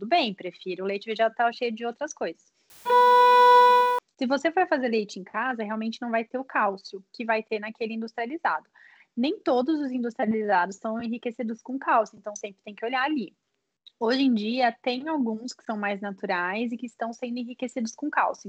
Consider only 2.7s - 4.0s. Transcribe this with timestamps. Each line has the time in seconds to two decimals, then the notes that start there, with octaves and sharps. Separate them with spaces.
2.87 B4